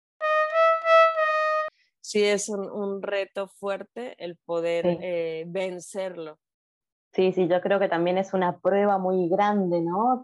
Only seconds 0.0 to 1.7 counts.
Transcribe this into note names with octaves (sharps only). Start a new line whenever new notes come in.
D#5
E5
E5
D#5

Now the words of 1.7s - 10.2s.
sí es un, reto fuerte el poder eh, vencerlo. Sí, sí, yo creo que también es una prueba muy grande, ¿no?